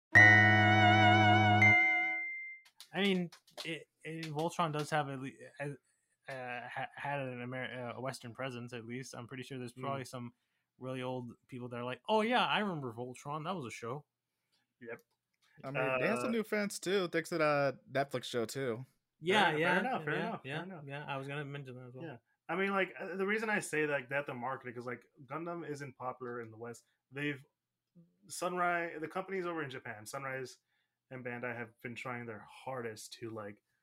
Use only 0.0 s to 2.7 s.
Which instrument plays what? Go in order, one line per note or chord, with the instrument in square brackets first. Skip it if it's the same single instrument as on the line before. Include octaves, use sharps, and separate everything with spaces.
[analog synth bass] G#2 [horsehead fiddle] E4 F#5 [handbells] A#6 B6
[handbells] C7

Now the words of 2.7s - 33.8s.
I mean, it, it, Voltron does have at least uh, ha- had an Amer- uh, a Western presence. At least I'm pretty sure there's Mm. probably some really old people that are like, "Oh yeah, I remember Voltron. That was a show." I mean, they have Uh, some new fans too, thanks to that Netflix show too. Yeah, Fair- yeah, fair enough, fair yeah, enough, fair yeah, enough. yeah. I was gonna mention that as well. Yeah. I mean, like uh, the reason I say like that the marketing is like Gundam isn't popular in the West. They've Sunrise, the companies over in Japan, Sunrise and Bandai have been trying their hardest to like